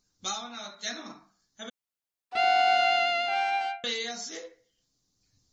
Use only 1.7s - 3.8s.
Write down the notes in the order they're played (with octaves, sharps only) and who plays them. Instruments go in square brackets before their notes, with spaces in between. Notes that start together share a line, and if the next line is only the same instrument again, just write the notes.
[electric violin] F5 [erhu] F#5
[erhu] G5